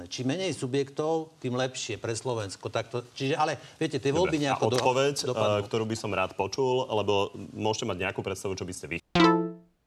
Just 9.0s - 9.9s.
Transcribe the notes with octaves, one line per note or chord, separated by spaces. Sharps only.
F3 E4 A4